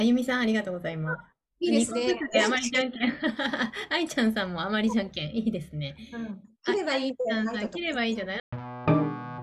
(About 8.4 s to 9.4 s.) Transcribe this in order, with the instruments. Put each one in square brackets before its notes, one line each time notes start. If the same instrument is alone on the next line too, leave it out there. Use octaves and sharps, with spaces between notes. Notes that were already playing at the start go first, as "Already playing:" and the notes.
[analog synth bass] B2
[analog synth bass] B2 [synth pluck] D#3 [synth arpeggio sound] G#3 D4 D6